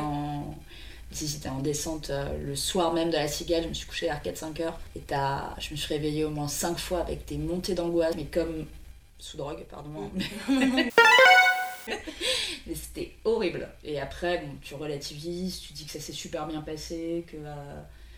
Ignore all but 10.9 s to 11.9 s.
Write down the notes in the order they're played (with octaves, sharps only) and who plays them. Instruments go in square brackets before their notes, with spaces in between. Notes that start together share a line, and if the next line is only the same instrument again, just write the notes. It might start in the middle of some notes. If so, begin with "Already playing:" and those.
[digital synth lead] A#4
A5
B5
C5
F#5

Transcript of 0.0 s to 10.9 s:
En... Si c'était en descente, euh, le soir même de la cigale, je me suis couchée vers 4-5 heures. Et t'as- je me suis réveillée au moins 5 fois avec des montées d'angoisse, mais comme sous drogue, pardon.